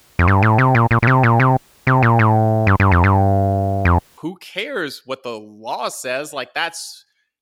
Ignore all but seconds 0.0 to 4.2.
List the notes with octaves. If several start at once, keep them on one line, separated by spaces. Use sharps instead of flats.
F2
G2
A2
C3
A#2
A#2
A#2
C3
A#2
C3
C3
A#2
A2
G2
G2
F2
G2
F2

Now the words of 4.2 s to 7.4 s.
Who cares what the law says? Like that's,